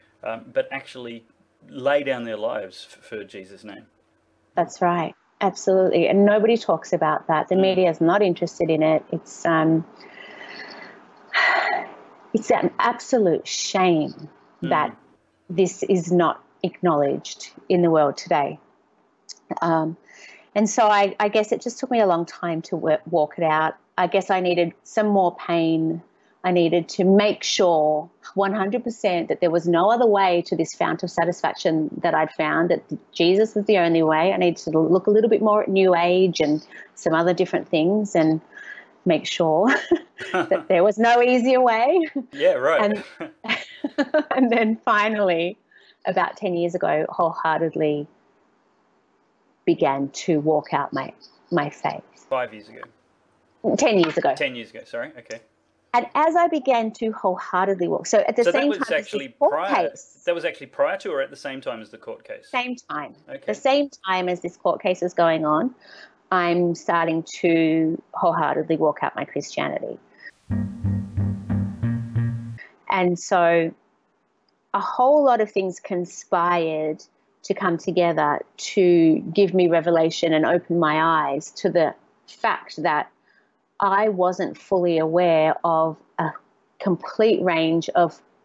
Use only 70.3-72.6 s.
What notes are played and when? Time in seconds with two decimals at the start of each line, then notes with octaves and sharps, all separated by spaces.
70.50 G2 G3 A#3
70.84 G2 G3 A#3
71.17 G2 G3 A#3
71.50 G2 G3 A#3
71.82 A#2 A#3
72.15 A#2 A#3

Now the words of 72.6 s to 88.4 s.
and so a whole lot of things conspired to come together to give me revelation and open my eyes to the fact that I wasn't fully aware of a complete range of